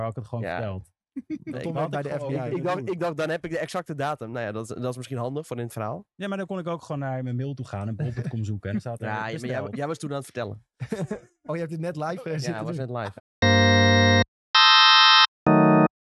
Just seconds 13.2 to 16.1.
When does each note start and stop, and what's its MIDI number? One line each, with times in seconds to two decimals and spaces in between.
13.42 14.22 43
13.42 14.22 58
13.42 14.22 72
13.42 14.22 94
14.55 15.25 81
14.55 15.25 84
14.55 15.25 87
14.55 15.25 88
14.55 15.25 91
14.55 15.25 94
15.47 15.86 51
15.47 15.86 54
15.47 15.86 57
15.47 15.86 63